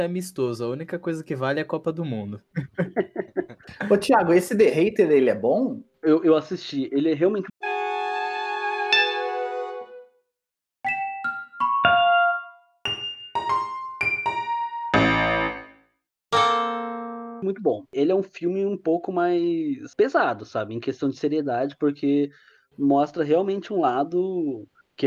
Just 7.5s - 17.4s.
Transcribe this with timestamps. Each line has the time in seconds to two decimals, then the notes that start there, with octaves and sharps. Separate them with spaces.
7.63 F#4 G#4 F#5 G#5 A5
8.93 B4 A5
10.85 G5 B6 E7
11.24 F6
11.60 B5 C#6
11.85 F5
12.85 F7
13.35 A#5
13.49 C6
14.01 D7
14.26 A#5
14.94 A1
16.32 A#3 C4 A4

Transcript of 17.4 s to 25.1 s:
muito bom. Ele é um filme um pouco mais pesado, sabe? Em questão de seriedade, porque mostra realmente um lado que